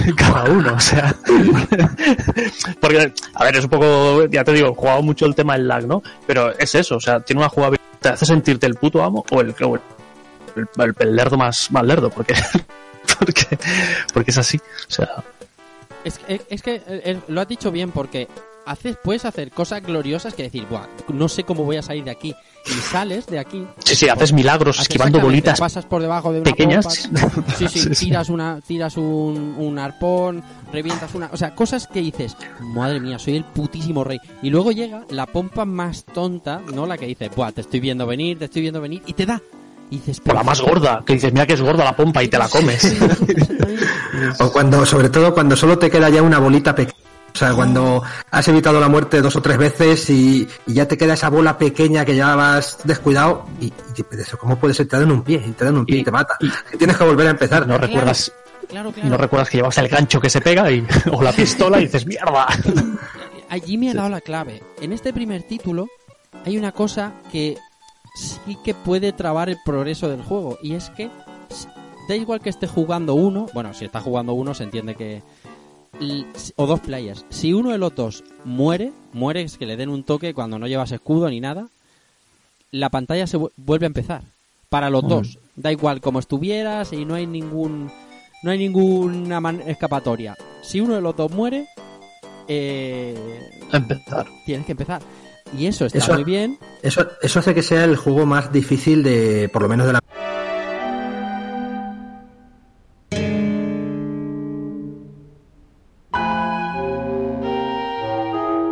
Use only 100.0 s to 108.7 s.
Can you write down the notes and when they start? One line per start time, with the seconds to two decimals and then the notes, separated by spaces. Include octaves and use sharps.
100.12 G3 D#4 F#4 G#4 D5 E5
100.79 G#3 B3 G5
103.12 D3 G#3
106.14 F3 A3 G#5 B5 F#6
106.71 D#2 C3
107.42 A#4 G5
107.99 A2
108.33 E4 G#4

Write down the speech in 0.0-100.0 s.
cada uno, o sea, porque, a ver, es un poco, ya te digo, he jugado mucho el tema del lag, ¿no? Pero es eso, o sea, tiene una jugabilidad, te hace sentirte el puto amo o el, el- el lerdo más, más lerdo, porque, porque, porque es así, o sea, Es, es- es que eh, eh, lo has dicho bien porque haces, puedes hacer cosas gloriosas que decir, Buah, no sé cómo voy a salir de aquí. Y sales de aquí. Sí, sí, haces milagros Haces esquivando bolitas Pasas por debajo de una pequeñas. pompa, Sí, sí, Sí, sí. tiras una, tiras un, un arpón, revientas una, o sea, cosas que dices, madre mía, soy el putísimo rey. Y luego llega la pompa más tonta, ¿no? La que dice, buah, te estoy viendo venir, te estoy viendo venir, y te da. Y dices, O la más gorda, que dices, mira que es gorda la pompa y te la comes. O cuando, sobre todo cuando solo te queda ya una bolita pequeña. O sea, cuando has evitado la muerte dos o tres veces y, y ya te queda esa bola pequeña que ya vas descuidado y, y pero eso, ¿cómo puede ser? Te dan un pie y te dan un pie y, Y- te mata. Y tienes que volver a empezar. No recuerdas, Claro, claro. no recuerdas que llevas el gancho que se pega y, o la pistola y dices, mierda. Allí me ha dado la clave. En este primer título hay una cosa que sí que puede trabar el progreso del juego. Y es que s- da igual que esté jugando uno. Bueno, si está jugando uno se entiende que... O dos players. Si uno de los dos muere, muere es que le den un toque cuando no llevas escudo ni nada, la pantalla se vu- vuelve a empezar. Para los dos. Da igual como estuvieras y no hay ningún... No hay ninguna man- escapatoria. Si uno de los dos muere, eh, Empezar. tienes que empezar. Y eso está Eso- muy bien. Eso, eso hace que sea el juego más difícil de, por lo menos de la